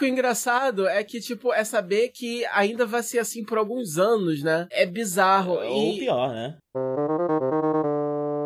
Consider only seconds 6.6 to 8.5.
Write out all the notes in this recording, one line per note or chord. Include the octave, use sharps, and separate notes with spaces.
C3
D3
D#3
F3
D#3
C3
D#3
D#3
D#3
D3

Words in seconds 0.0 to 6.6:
Ah. O engraçado é que, tipo, é saber que ainda vai ser assim por alguns anos, né? É bizarro. É, ou pior, né?